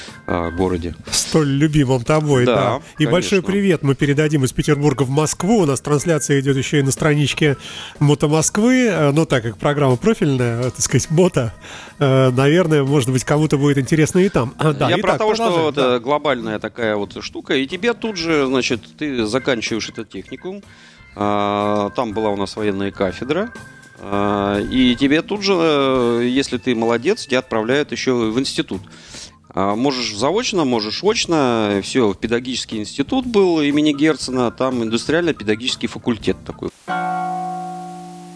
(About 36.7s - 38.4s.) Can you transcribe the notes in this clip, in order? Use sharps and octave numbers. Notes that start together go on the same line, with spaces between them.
F3 D4 F#5 C#6 F6